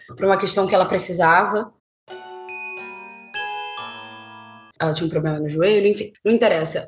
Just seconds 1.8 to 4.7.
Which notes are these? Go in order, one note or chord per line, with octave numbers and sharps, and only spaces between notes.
A3 F#4 F#5
D#7
G3 A#3
G#4 B4 G#6 E7 G7
A2 A#3 E4 D6